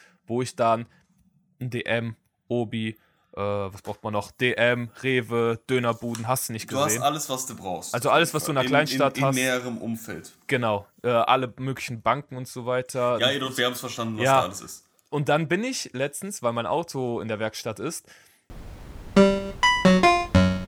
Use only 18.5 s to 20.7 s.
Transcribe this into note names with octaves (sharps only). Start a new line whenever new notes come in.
G3
B5
F#3
F4
F#2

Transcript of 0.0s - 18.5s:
wo ich dann ein DM, Obi, äh, was braucht man noch? DM, Rewe, Dönerbuden, hast du nicht gesehen. alles, was du brauchst. Also alles, was du in einer Kleinstadt in, in hast. näherem Umfeld. Genau, äh, alle möglichen Banken und so weiter. Ja, jedoch, wir haben es verstanden, was Ja. da alles ist. Und dann bin ich letztens, weil mein Auto in der Werkstatt ist,